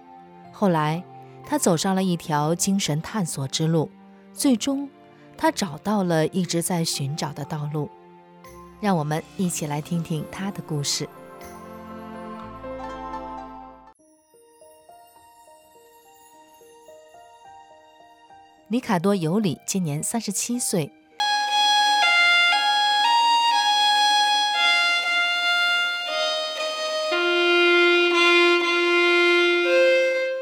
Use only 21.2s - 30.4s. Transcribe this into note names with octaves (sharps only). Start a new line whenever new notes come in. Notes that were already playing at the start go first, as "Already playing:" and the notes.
Already playing: G#5
G#5
F5
G#5
A#5
G#5
F5
F5
D#5
D#5
F4
F4
F4
C5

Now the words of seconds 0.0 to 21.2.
后来，他走上了一条精神探索之路，最终，他找到了一直在寻找的道路。让我们一起来听听他的故事。里卡多·尤里今年三十七岁，